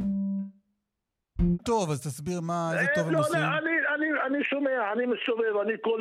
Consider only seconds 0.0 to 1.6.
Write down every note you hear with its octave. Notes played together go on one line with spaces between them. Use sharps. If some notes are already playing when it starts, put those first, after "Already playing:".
Already playing: G3
F3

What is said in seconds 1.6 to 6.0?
טוב, אז תסביר מה, איזה אה, טוב הם לא, עושים. לא, אני, אני, אני שומע, אני מסתובב, אני כל